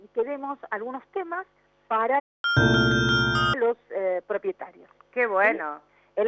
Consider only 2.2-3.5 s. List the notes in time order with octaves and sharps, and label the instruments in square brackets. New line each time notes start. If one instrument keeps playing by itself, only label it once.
[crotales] F6
[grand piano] C2 A#2 A3 [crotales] G6
[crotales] F6
G6
F6
D#6